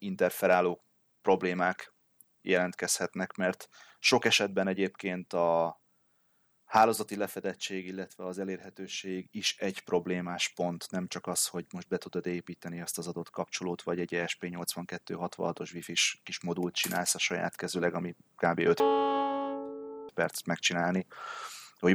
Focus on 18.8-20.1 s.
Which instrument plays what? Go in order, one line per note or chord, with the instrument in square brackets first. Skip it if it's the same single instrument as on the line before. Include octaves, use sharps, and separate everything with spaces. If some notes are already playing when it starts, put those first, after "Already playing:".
Already playing: [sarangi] C#4 [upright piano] A4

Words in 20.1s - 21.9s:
perc megcsinálni, hogy